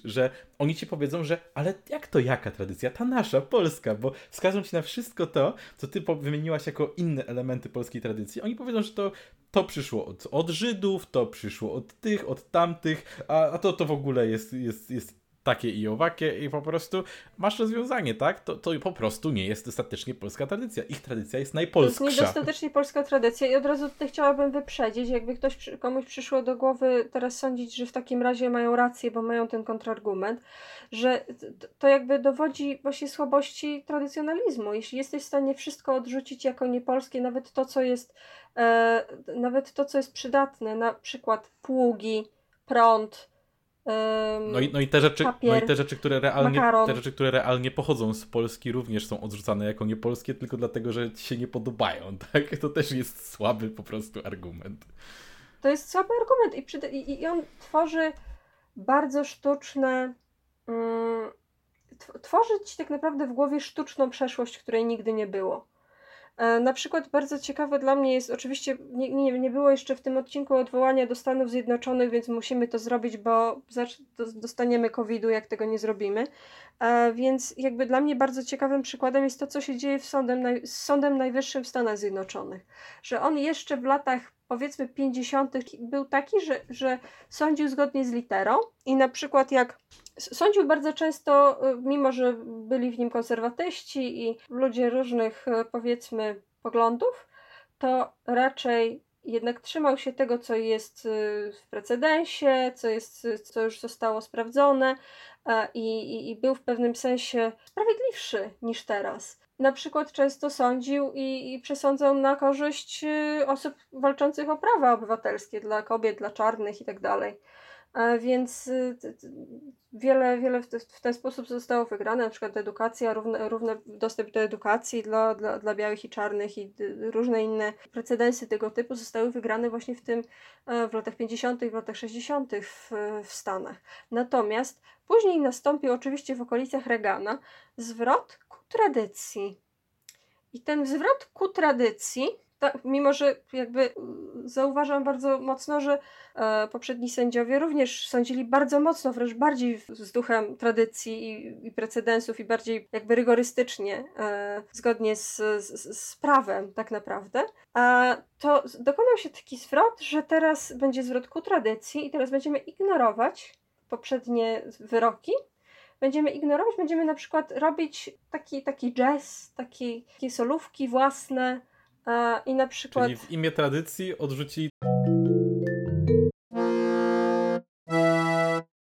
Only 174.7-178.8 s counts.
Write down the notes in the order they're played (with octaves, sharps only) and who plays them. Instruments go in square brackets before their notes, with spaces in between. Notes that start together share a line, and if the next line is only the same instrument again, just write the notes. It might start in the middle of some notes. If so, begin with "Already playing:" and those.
[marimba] C3 F#3 B4 D#5 F#5
F#3 E4
F4 A4
C5 A6
F#2 D#3
B3 A4 A#4
[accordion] F3 A#3
E3 E5